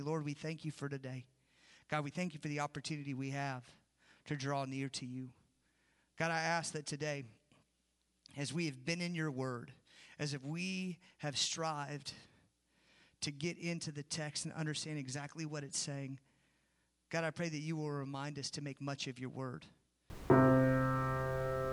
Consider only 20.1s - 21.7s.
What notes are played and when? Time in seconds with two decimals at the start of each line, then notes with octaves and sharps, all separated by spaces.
20.30 C3